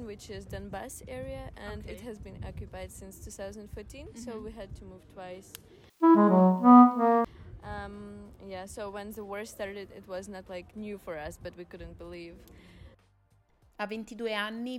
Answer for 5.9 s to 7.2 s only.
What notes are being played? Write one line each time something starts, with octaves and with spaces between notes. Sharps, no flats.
E4
G#3
F#3
B3
A#3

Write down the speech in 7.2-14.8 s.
Um, yeah, so when the war started, it was not like new for us, but we couldn't believe. A 22 anni